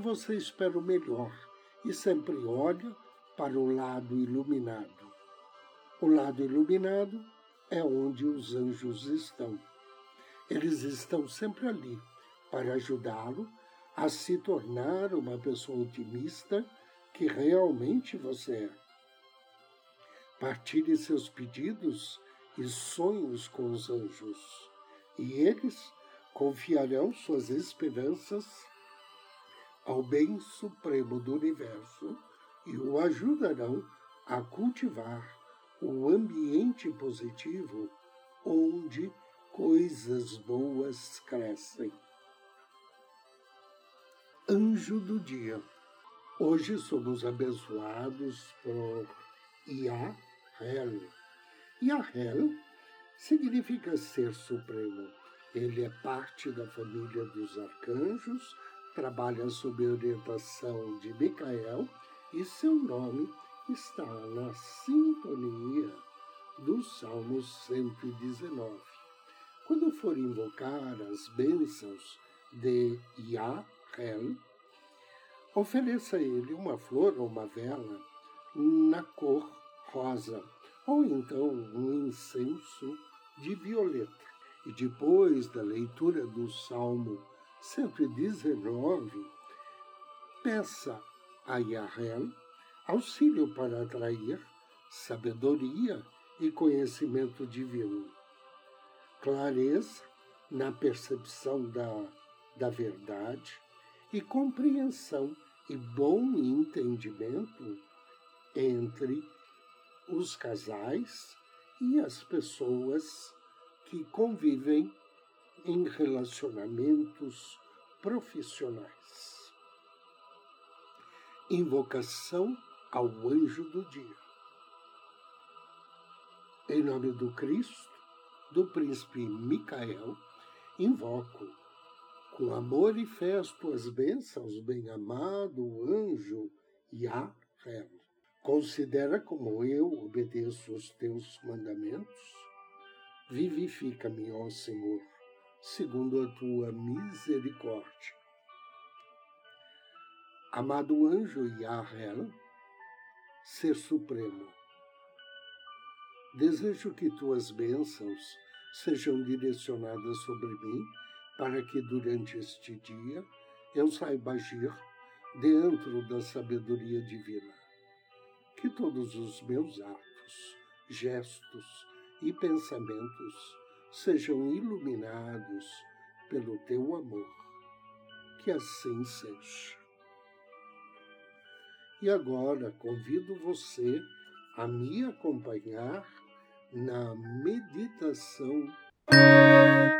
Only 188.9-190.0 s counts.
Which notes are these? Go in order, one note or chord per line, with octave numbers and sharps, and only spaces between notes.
C#3 D#4 C#5 G6 A#6